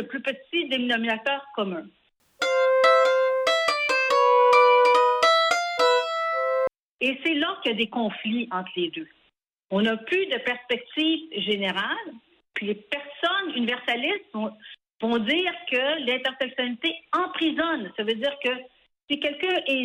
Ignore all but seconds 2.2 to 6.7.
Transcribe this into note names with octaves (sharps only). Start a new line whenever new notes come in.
C5 F5
E5
F5
E5
D5
C5
B4 C#5
D5
D5
D#5
E5
F5
B4 E5
C5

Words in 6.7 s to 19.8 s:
Et c'est là qu'il y a des conflits entre les deux. On n'a plus de perspective générale, puis les personnes universalistes vont dire que l'intersectionnalité emprisonne. Ça veut dire que si quelqu'un est